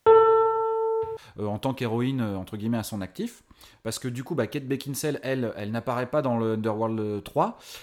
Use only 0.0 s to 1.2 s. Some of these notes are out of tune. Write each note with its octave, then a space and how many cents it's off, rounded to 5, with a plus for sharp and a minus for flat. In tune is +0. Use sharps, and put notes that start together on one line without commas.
A4 +25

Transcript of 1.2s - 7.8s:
en tant qu'héroïne entre guillemets à son actif. Parce que du coup, bah, Kate Beckinsale, elle, elle n'apparaît pas dans le Underworld 3.